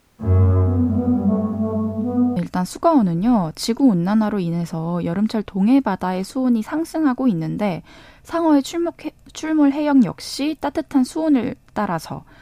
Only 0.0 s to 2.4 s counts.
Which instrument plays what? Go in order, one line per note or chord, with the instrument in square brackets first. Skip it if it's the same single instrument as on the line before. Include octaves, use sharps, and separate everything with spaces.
[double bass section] F#2 [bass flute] A3
[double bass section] G2 [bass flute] B3
[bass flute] A3
B3
G3
A3
A3
A3
B3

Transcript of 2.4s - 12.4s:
일단 수거원은요, 지구 온난화로 인해서 여름철 동해 바다의 수온이 상승하고 있는데 상어의 출몰, 출몰 해역 역시 따뜻한 수온을 따라서